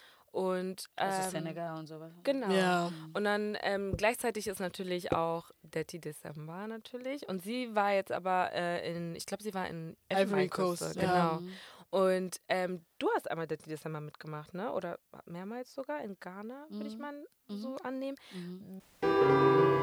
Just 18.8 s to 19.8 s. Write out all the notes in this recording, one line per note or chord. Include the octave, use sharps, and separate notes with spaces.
E3 G4
C#3
G4
E3
E3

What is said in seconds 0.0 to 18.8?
Und Also ähm, Senegal und sowas. Genau. Ja. Und dann ähm, gleichzeitig ist natürlich auch Dirty December natürlich. Und sie war jetzt aber äh, in, ich glaube, sie war in Ivory Coast, Genau. ja. Und ähm, du hast einmal Dirty December mitgemacht, ne? Oder mehrmals sogar in Ghana, würde ich mal so annehmen.